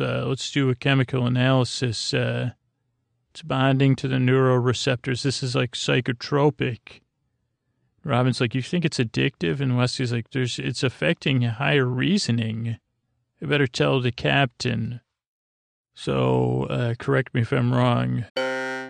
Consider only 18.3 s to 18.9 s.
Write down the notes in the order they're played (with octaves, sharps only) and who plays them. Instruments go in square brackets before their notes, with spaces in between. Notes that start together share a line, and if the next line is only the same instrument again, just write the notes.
[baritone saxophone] C3 [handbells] C5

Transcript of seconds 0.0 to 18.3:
Uh, let's do a chemical analysis. Uh, it's bonding to the neuroreceptors. This is like psychotropic. Robin's like, you think it's addictive? And Wesley's like, there's, it's affecting higher reasoning. I better tell the captain. So, uh, correct me if I'm wrong.